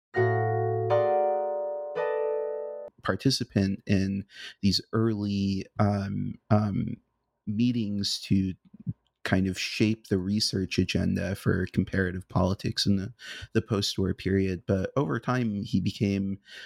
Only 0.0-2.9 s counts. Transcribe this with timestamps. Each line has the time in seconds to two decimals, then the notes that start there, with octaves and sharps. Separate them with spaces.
0.14 A2 F#4 F5 F6 A#6
0.90 G#4 D5 F#5 A#5 C6 F6
1.95 A4 B4 D5 D#5 A5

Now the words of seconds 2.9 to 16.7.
participant in these early um, um, meetings to kind of shape the research agenda for comparative politics in the, the post-war period. But over time, he became